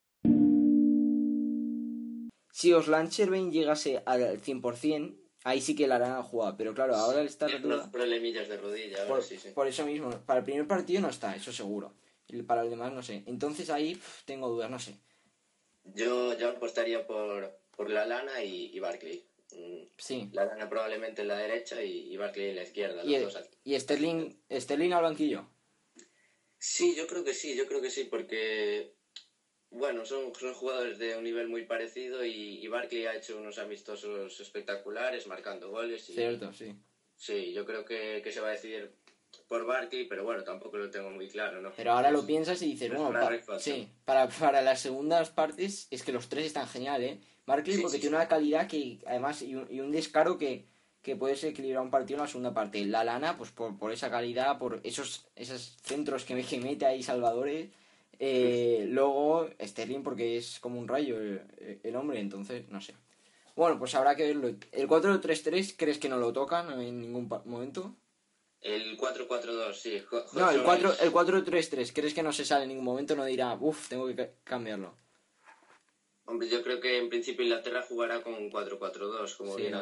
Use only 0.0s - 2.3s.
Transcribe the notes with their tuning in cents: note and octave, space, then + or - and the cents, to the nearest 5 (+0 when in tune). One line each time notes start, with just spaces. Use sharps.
A#3 +0 D4 +0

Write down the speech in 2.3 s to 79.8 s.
si Oslan Chervain llegase al 100%, ahí sí que la harán a jugar, pero claro, ahora él está Tiene retirado. unos problemillas de rodilla, ahora Por, sí, sí. por eso mismo, para el primer partido no está, eso seguro. Para el demás no sé. Entonces ahí tengo dudas, no sé. Yo, yo apostaría por, por la lana y, y Barkley. Mm, Sí. La lana probablemente en la derecha y, y Barkley en la izquierda. Y, Los dos y Sterling, Sterling al banquillo. Sí, yo creo que sí, yo creo que sí, porque bueno, son, son jugadores de un nivel muy parecido y, y Barkley ha hecho unos amistosos espectaculares, marcando goles. Y, Cierto, sí. Sí, yo creo que, que se va a decidir por Barkley, pero bueno, tampoco lo tengo muy claro, ¿no? Pero ahora lo piensas y dices, Es bueno, una pa- rifa, sí, sí. para, para las segundas partes es que los tres están genial, ¿eh? Barkley Sí, porque sí, tiene sí. una calidad que, además, y un, y un descaro que, que puedes equilibrar un partido en la segunda parte. La lana, pues por, por esa calidad, por esos, esos centros que, me- que mete ahí Salvadores. Eh, luego Sterling porque es como un rayo el, el hombre, entonces, no sé. Bueno, pues habrá que verlo. ¿El 4-3-3 crees que no lo tocan en ningún momento? El 4-4-2, sí. Jo- No, el Hodgson 4 es- el 4-3-3, ¿crees que no se sale en ningún momento? No dirá, uff, tengo que ca- cambiarlo. Hombre, yo creo que en principio Inglaterra jugará con un 4-4-2, como Sí, viene ¿no?